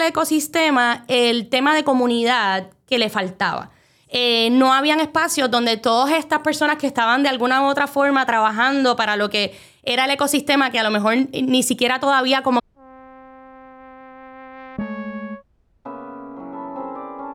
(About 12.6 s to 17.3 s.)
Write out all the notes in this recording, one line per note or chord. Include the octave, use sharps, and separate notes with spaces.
C4
G#3 A3 C#5
C#3 A#3 B3 E5
E3 F#3
E5 A5 B5
C4 G#4 A#4 B4
D5
C#4 A5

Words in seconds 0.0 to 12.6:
ecosistema el tema de comunidad que le faltaba. Eh, no habían espacios donde todas estas personas que estaban de alguna u otra forma trabajando para lo que era el ecosistema, que a lo mejor ni siquiera todavía como